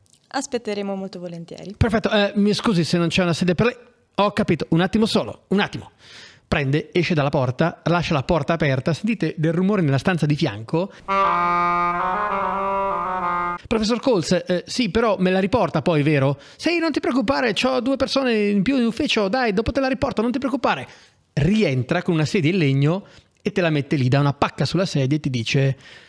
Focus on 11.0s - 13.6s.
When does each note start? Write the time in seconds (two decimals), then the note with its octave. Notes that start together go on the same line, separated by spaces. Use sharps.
11.09 G3
11.24 F3
11.93 F3
12.00 F#3
12.14 G#3
12.30 G3
12.41 F#3
12.52 G3
12.91 F3
13.06 F#3
13.21 F3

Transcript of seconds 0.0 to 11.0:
Aspetteremo molto volentieri. Perfetto, eh, mi scusi se non c'è una sede per lei. Ho capito, un attimo solo, un attimo. Prende, esce dalla porta, lascia la porta aperta, sentite del rumore nella stanza di fianco.